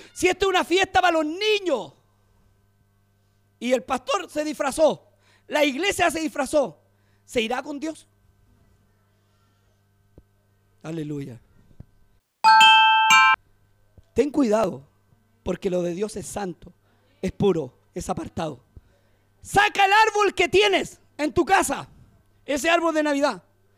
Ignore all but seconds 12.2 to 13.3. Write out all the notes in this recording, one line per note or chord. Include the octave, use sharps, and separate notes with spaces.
A5 E6 G6
E7 G7
C6 E6 G6 D7 F7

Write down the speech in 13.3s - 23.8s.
Ten cuidado, porque lo de Dios es santo, es puro, es apartado. Saca el árbol que tienes en tu casa, ese árbol de Navidad.